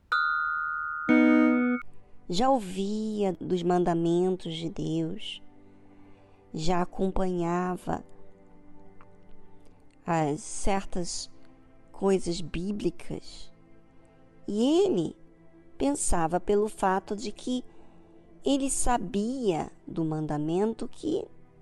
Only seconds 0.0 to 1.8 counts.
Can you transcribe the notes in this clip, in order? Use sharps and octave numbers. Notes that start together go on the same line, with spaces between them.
D#6 F6 F#6
B3 D#4 C#7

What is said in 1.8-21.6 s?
já ouvia dos mandamentos de Deus, já acompanhava as certas coisas bíblicas. E ele pensava pelo fato de que ele sabia do mandamento que